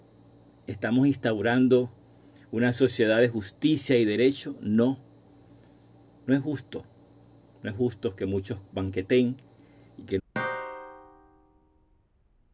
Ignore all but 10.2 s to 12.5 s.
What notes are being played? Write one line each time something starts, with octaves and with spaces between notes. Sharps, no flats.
D#4 F#4 G4 C5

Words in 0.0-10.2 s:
¿Estamos instaurando una sociedad de justicia y derecho? No. No es justo. No es justo que muchos banqueten y que